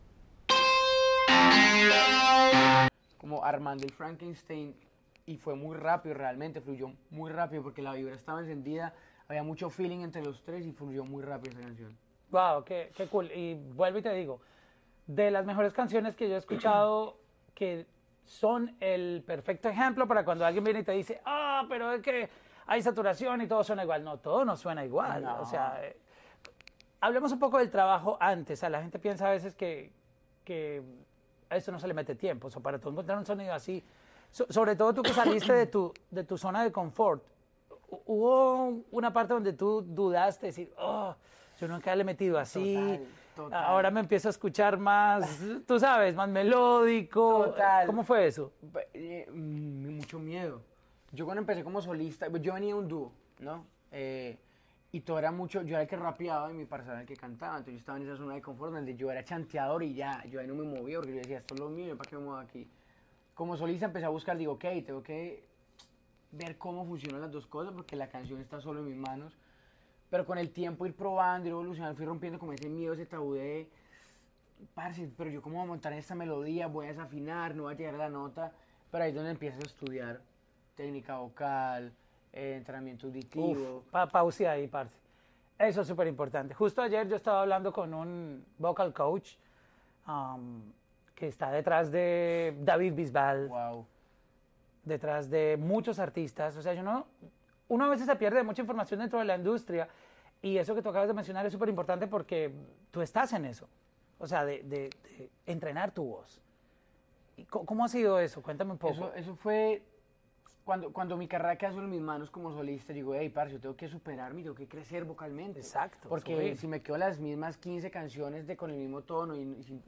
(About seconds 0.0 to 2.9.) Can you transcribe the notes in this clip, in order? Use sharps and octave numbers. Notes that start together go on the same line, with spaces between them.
C5
F2
G#3
C5 G5
C3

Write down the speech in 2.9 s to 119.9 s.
como armando el Frankenstein y fue muy rápido realmente, fluyó muy rápido porque la vibra estaba encendida, había mucho feeling entre los tres y fluyó muy rápido esa canción. Wow, qué, qué cool. Y vuelvo y te digo, de las mejores canciones que yo he escuchado que son el perfecto ejemplo para cuando alguien viene y te dice, ah, pero es que hay saturación y todo suena igual. No, todo no suena igual. No. O sea, eh, hablemos un poco del trabajo antes. A la gente piensa a veces que, que a eso no se le mete tiempo. O sea, para tú encontrar un sonido así, so- sobre todo tú que saliste de tu, de tu zona de confort, hu- hubo una parte donde tú dudaste, decir, oh, yo nunca le he metido así, Total, total. ahora me empiezo a escuchar más, tú sabes, más melódico. Total. ¿Cómo fue eso? Eh, mm, mucho miedo. Yo cuando empecé como solista, pues yo venía de un dúo, ¿no? Eh, y todo era mucho, yo era el que rapeaba y mi parcero era el que cantaba, entonces yo estaba en esa zona de confort donde yo era chanteador y ya, yo ahí no me movía porque yo decía, esto es lo mío, ¿para qué me muevo aquí? Como solista empecé a buscar, digo, ok, tengo que ver cómo funcionan las dos cosas porque la canción está solo en mis manos. Pero con el tiempo ir probando, ir evolucionando, fui rompiendo como ese miedo, ese tabú de, parce, pero yo cómo voy a montar esta melodía, voy a desafinar, no voy a llegar a la nota. Pero ahí es donde empiezas a estudiar técnica vocal, eh, entrenamiento auditivo. Uf, pa pausa ahí, parce. Eso es súper importante. Justo ayer yo estaba hablando con un vocal coach um, que está detrás de David Bisbal, Wow. detrás de muchos artistas. O sea, yo no, uno a veces se pierde de mucha información dentro de la industria y eso que tú acabas de mencionar es súper importante porque tú estás en eso. O sea, de, de- de entrenar tu voz. ¿Y co- ¿Cómo ha sido eso? Cuéntame un poco. Eso, eso fue cuando, cuando mi carrera quedó en mis manos como solista. Digo, hey, parce, yo tengo que superarme, tengo que crecer vocalmente. Exacto, Porque subir. si me quedo las mismas 15 canciones de con el mismo tono y, y sin,